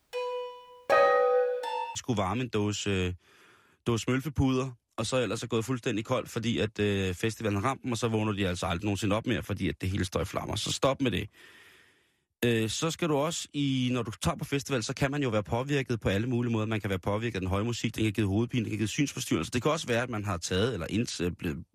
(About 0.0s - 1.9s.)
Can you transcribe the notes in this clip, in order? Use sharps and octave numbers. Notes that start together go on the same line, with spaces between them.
B4
B4 C#5 D#5 G5 G#5
A5 A#5